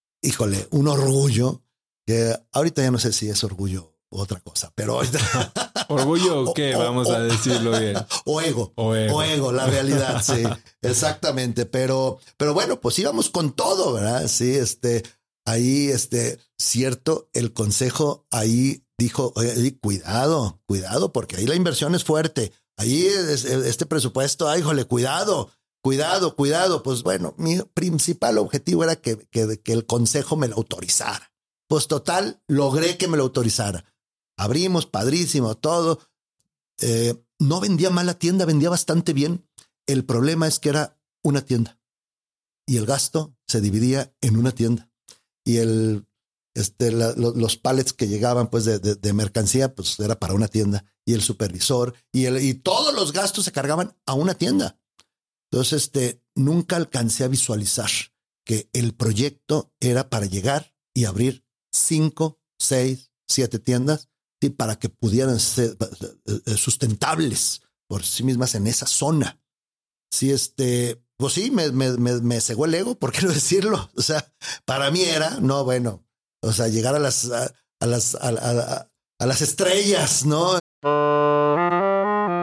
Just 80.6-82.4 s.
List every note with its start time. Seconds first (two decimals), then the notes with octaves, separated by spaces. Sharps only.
80.85 D3
81.56 F3
81.70 F3
81.80 G3
82.04 G#3
82.28 F3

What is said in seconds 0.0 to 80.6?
híjole, un orgullo que ahorita ya no sé si es orgullo u otra cosa, pero orgullo o qué, vamos a decirlo bien. O ego, o ego, la realidad, sí, exactamente. Pero, pero bueno, pues íbamos con todo, ¿verdad? Sí, este, ahí, este, cierto, el consejo ahí dijo, cuidado, cuidado, porque ahí la inversión es fuerte. Ahí este presupuesto, ay, híjole, cuidado, cuidado, cuidado. Pues bueno, mi principal objetivo era que, que, el consejo me lo autorizara. Pues total, logré que me lo autorizara. Abrimos, padrísimo, todo. Eh, no vendía mal la tienda, vendía bastante bien. El problema es que era una tienda y el gasto se dividía en una tienda y el este, los pallets que llegaban pues de, de, mercancía, pues era para una tienda y el supervisor y, el, y todos los gastos se cargaban a una tienda. Entonces, este, nunca alcancé a visualizar que el proyecto era para llegar y abrir cinco, seis, siete tiendas y para que pudieran ser eh, eh, sustentables por sí mismas en esa zona. Sí, este, pues sí, me, me, me, me cegó el ego, ¿por qué no decirlo? O sea, para mí era, no, bueno, o sea, llegar a las, a, las, a, las estrellas, ¿no?